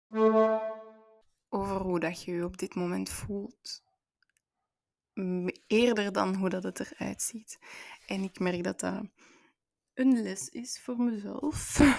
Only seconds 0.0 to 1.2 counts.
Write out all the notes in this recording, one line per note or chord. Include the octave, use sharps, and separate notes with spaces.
A3
A3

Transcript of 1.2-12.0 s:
over hoe dat je je op dit moment voelt. Eerder dan hoe dat het eruit ziet. En ik merk dat dat een les is voor mezelf,